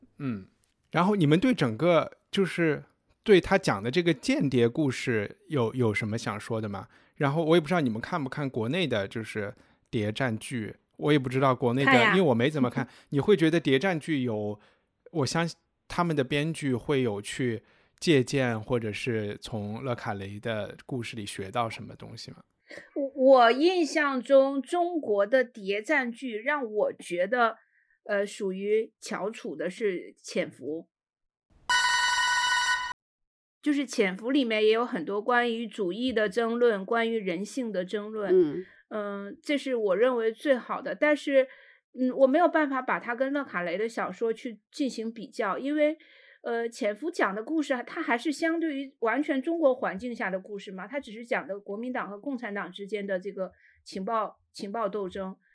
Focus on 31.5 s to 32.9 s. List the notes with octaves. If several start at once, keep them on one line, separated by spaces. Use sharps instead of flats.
B5 F#6 A#6